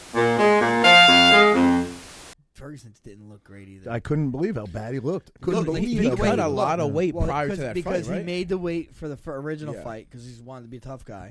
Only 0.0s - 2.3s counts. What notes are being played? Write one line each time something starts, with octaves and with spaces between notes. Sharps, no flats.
A#2
G#3
A#2
F3 F5
F2
G#3
F2